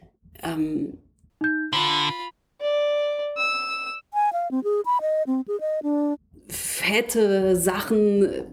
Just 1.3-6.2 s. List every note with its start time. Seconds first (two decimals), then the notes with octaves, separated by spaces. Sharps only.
1.41 D#4 G6
1.73 D3 F4 B5 F#7
2.61 D5
3.38 E6
4.14 G#5
4.33 F5
4.51 C4
4.64 G#4
4.86 B5
5.01 D#5
5.27 C4
5.48 G#4
5.61 D#5
5.83 D4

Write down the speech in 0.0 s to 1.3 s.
ähm,